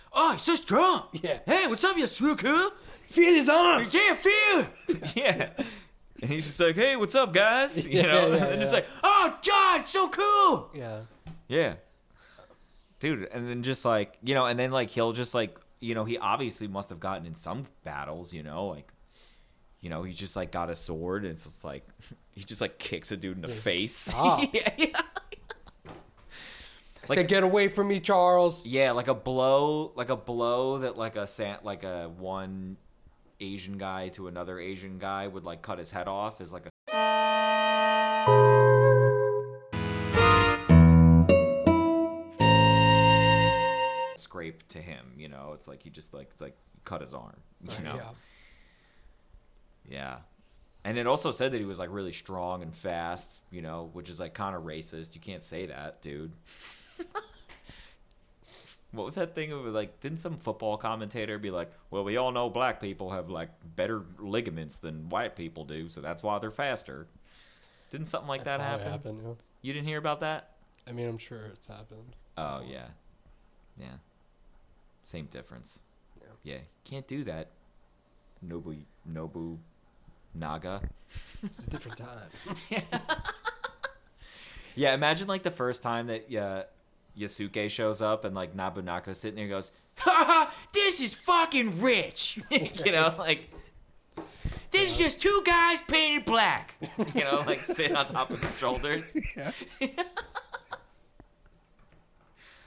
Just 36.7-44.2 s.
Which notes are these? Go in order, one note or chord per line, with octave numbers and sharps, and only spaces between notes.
A3 D#5
B2 G#4 C5 B5
E2 G#2 B3
G#1 F#2 F#3 D4 F4 A#4 D#6
E2
C#5
E4
A1 C5 A#5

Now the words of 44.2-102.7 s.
scrape to him, you know. It's like he just like it's like cut his arm, you know. Yeah. Yeah. And it also said that he was like really strong and fast, you know, which is like kind of racist. You can't say that, dude. what was that thing of like didn't some football commentator be like, "Well, we all know black people have like better ligaments than white people do, so that's why they're faster." Didn't something like that Probably happen? happened, yeah. You didn't hear about that? I mean, I'm sure it's happened. Oh, yeah. Yeah. Same difference. Yeah. Yeah. Can't do that. Nobu Nobu Naga. It's a different time. Yeah, yeah. imagine like the first time that uh, Yasuke shows up and like Nabunako sitting there goes, "Ha ha! This is fucking rich," you know, like this is just two guys painted black, you know, like sit on top of their shoulders. yeah.